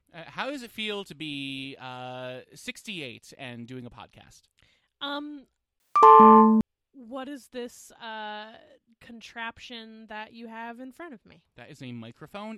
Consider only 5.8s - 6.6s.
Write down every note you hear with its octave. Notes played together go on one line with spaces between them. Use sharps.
D6
A4 A5 C6
A3
A3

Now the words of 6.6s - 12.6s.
what is this uh contraption that you have in front of me? That is a microphone.